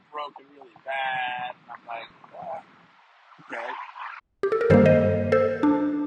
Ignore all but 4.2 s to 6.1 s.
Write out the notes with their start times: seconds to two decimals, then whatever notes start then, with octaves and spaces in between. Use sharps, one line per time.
4.43 G4
4.52 A4
4.61 A#4
4.70 G2 D#3 G3 A#3 A4 C5
4.86 C5 D#5
5.32 A4 C5
5.63 D4